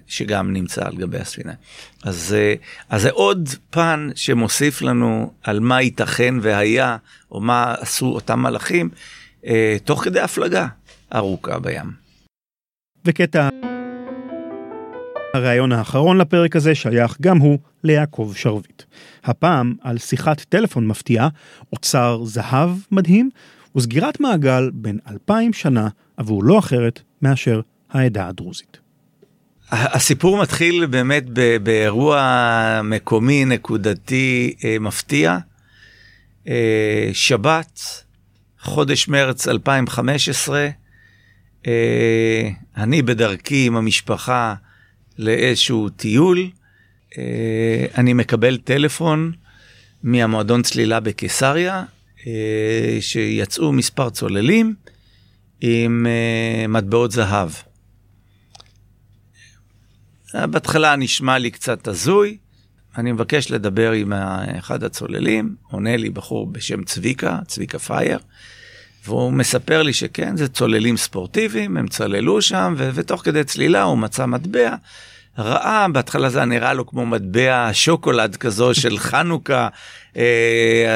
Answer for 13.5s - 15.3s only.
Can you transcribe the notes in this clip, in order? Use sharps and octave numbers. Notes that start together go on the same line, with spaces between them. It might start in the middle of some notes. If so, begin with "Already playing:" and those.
Already playing: C4
B3
C4
E4
G4
A4
B4
D5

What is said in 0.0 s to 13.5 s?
שגם נמצא על גבי הספינה. אז, אה, אז זה עוד פן שמוסיף לנו על מה ייתכן והיה, או מה עשו אותם מלאכים, אה, תוך כדי הפלגה ארוכה בים. וקטע